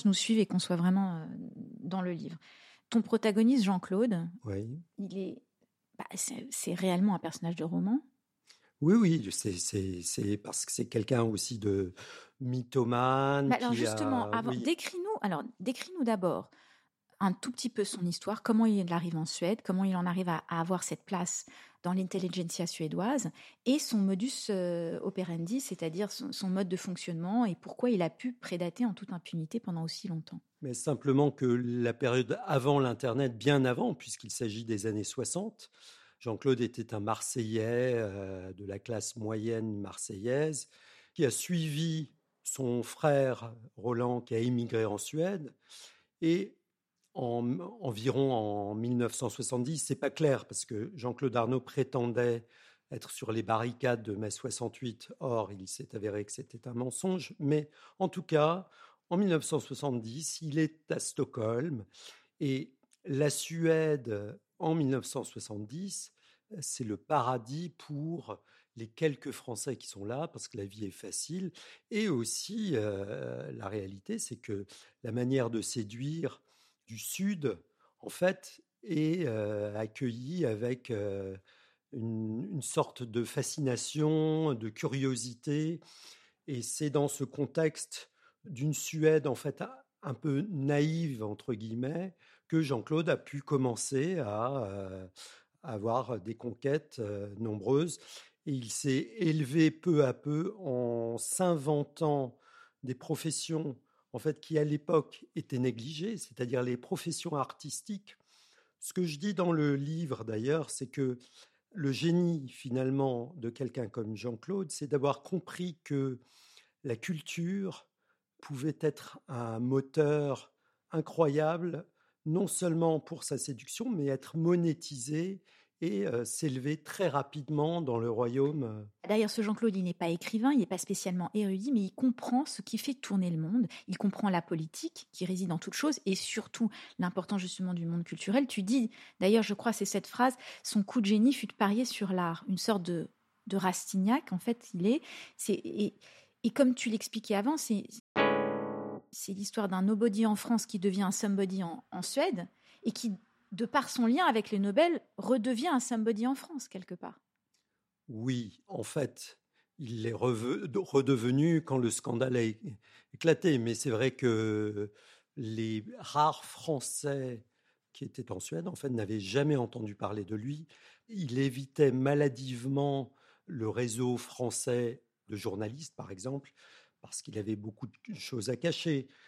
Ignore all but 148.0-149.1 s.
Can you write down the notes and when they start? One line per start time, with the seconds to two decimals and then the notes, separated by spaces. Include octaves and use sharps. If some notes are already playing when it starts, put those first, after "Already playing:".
148.16 A2 D3 G#3 C#4 B4